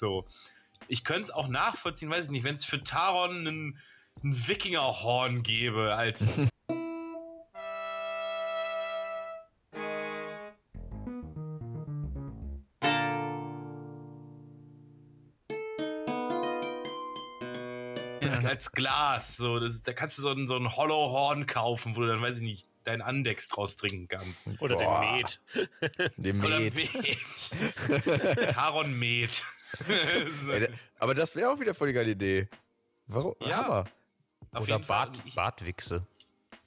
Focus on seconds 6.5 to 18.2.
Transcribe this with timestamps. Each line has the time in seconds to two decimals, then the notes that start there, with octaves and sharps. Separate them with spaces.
6.69 E4
7.55 G3 E5
9.75 D#3 G#3 G#5 C#6
10.74 E1
10.91 G#1
11.07 B3
11.22 D#2
11.36 D#3
11.61 A#2
11.75 D#3
11.87 D3
12.03 C2
12.15 C#3
12.27 A1
12.42 C#2
12.82 A#2 D3 A#3 A4 D5 A#5
15.50 A4
15.79 D#4
16.07 B3
16.30 F4
16.43 D#5
16.62 G5
16.85 C6
17.16 C6
17.41 B2
17.54 C#6
17.96 D5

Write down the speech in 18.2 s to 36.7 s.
als Glas. So, das, da kannst du so ein, so ein Hollow-Horn kaufen, wo du dann, weiß ich nicht, dein Andex draus trinken kannst. Oder Boah. den Met. Oder Met. Taron Met. Ey, da- Aber das wäre auch wieder voll die geile Idee. Warum? Ja. Hammer. Auf Oder. Bart, Ich- Bartwichse.